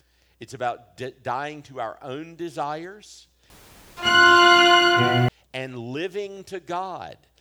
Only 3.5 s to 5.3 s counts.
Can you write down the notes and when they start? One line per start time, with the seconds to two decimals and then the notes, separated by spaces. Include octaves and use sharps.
4.04 F4 F#6
4.97 B2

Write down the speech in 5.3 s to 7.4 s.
and living to God